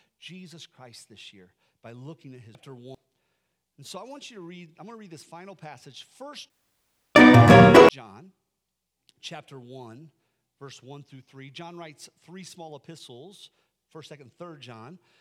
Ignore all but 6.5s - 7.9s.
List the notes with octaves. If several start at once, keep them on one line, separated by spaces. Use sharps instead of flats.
B3 D#4 D5
A#2
D#2 F#3 A#3 C#5
E4 F#4 G#4 A#4 B4 E5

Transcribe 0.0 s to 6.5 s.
Jesus Christ this year by looking at his chapter one. And so I want you to read, I'm going to read this final passage, First